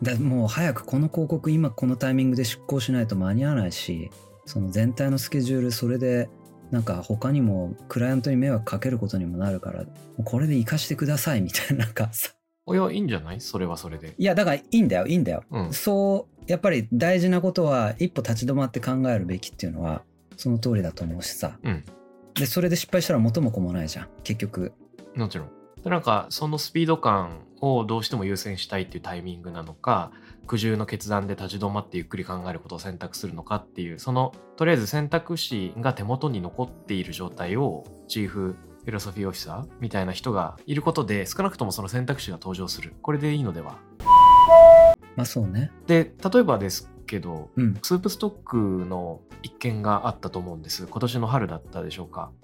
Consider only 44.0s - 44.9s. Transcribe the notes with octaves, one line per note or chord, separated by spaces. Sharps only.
B5
E5